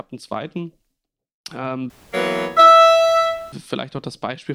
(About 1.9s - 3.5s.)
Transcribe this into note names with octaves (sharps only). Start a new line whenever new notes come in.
E3 F#3 A#3 B3 C#5
E5